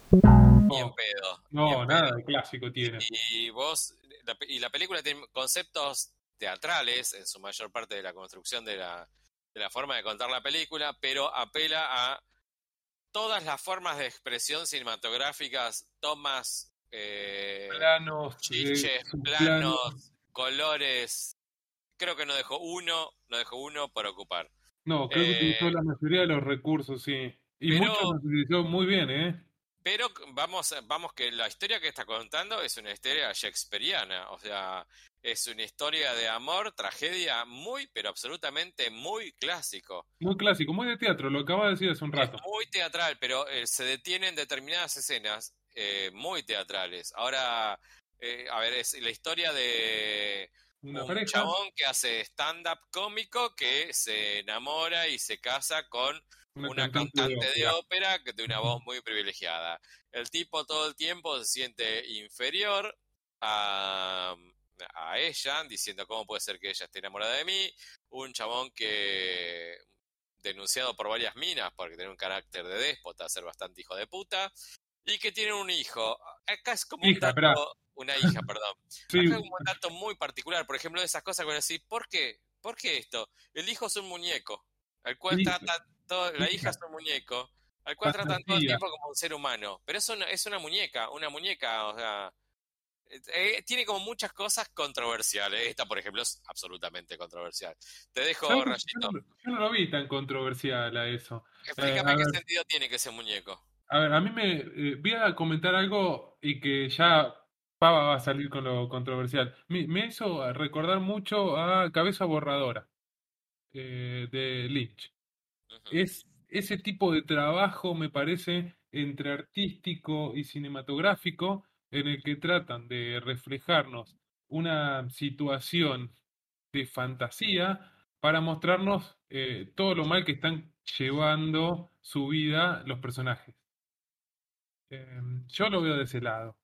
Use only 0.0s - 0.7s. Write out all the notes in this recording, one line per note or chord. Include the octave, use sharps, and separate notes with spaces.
F#3
B1 B2 G#3